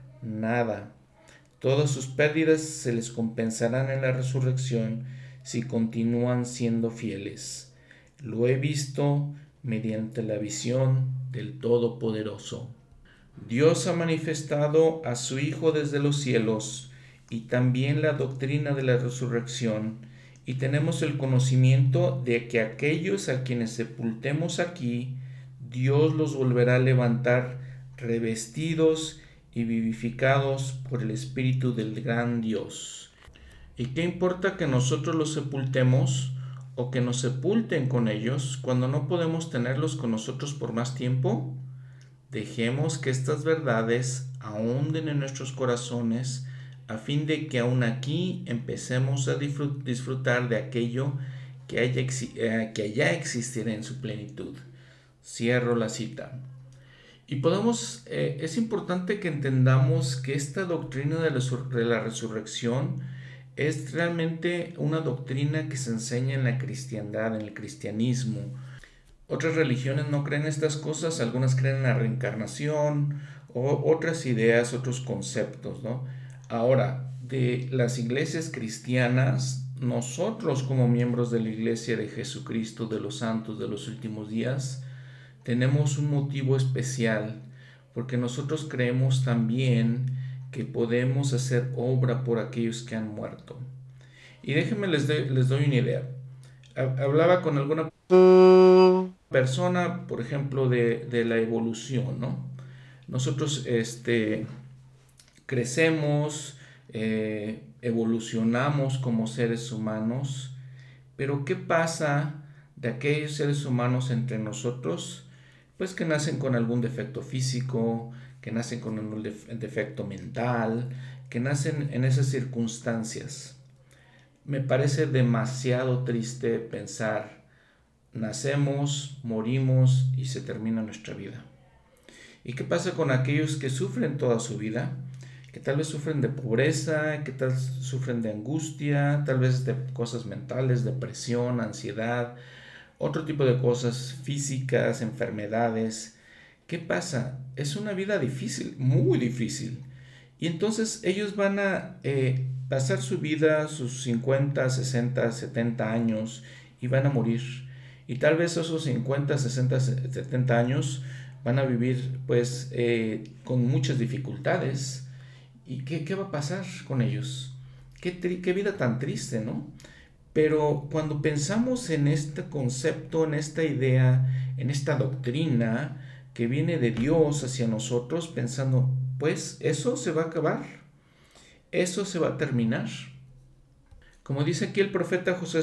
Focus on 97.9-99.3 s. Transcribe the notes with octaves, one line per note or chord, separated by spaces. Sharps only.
F#3